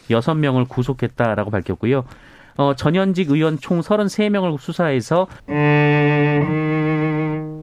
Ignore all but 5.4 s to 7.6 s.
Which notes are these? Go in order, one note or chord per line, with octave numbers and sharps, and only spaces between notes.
D3
D#3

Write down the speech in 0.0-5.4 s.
6명을 구속했다라고 밝혔고요. 어, 전현직 의원 총 33명을 수사해서